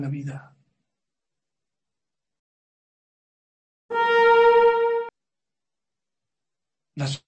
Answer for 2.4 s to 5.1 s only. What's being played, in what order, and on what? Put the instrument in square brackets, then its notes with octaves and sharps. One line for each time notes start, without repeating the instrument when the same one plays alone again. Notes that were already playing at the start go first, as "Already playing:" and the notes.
[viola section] A#4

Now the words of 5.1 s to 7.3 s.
Las